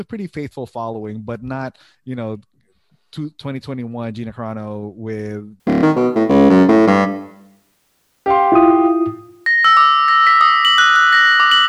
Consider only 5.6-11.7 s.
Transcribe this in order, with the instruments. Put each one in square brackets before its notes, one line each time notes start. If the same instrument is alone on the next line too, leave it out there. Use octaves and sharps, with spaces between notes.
[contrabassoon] D1
D#3
B2
A2
C#2
F#2
A2
G2
[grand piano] G4 F5 C6
[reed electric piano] E4 F4 D#6
[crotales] A#6
E6
D6
A#6
B6
D#6
F#7
F#6
F#6
A#6
D6
F#7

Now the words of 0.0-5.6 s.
pretty faithful following, but not, you know, 2021 Gina Carano with